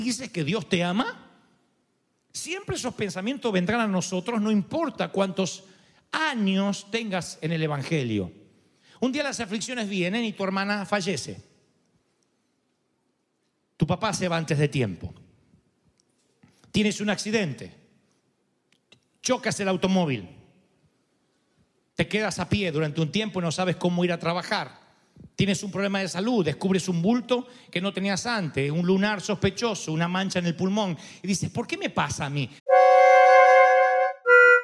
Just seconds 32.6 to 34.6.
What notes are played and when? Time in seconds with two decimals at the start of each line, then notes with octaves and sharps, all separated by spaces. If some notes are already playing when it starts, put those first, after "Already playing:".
32.68 C5 C#5 F#5
34.26 B4 F6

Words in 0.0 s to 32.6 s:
dices que Dios te ama. Siempre esos pensamientos vendrán a nosotros, no importa cuántos años tengas en el Evangelio. Un día las aflicciones vienen y tu hermana fallece. Tu papá se va antes de tiempo. Tienes un accidente. Chocas el automóvil. Te quedas a pie durante un tiempo y no sabes cómo ir a trabajar. Tienes un problema de salud, descubres un bulto que no tenías antes, un lunar sospechoso, una mancha en el pulmón. Y dices, ¿por qué me pasa a mí?